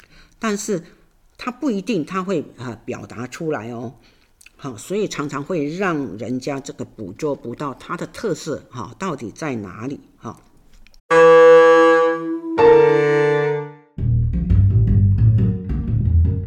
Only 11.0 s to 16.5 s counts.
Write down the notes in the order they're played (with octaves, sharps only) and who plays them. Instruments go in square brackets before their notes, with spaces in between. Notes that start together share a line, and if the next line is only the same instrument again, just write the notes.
[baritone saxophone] E3 [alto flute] B4
[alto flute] E4
[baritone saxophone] D3 [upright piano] A#4 A5
[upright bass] D#1
F3
G2
A1
G1
A2
F#2
A#3
D1
E2
F#2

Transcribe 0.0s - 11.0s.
但是。他不一定他会啊表达出来哦，好，所以常常会让人家这个捕捉不到他的特色哈，到底在哪里哈？